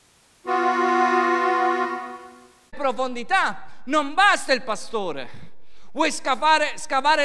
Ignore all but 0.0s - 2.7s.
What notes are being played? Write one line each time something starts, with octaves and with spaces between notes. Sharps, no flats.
B3 F4 F#4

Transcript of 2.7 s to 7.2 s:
profondità? Non basta il pastore. Vuoi scavare, scavare,